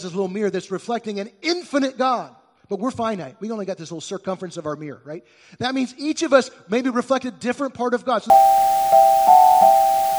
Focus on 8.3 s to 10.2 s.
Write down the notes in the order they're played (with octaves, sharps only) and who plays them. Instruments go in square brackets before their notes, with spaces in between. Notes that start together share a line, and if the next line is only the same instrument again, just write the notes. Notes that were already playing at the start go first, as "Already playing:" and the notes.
Already playing: [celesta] E5 G5
E5 G5
F#5 A5
E5 G5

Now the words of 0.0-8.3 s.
this little mirror that's reflecting an infinite God. But we're finite. We only got this little circumference of our mirror, right? That means each of us maybe reflect a different part of God. So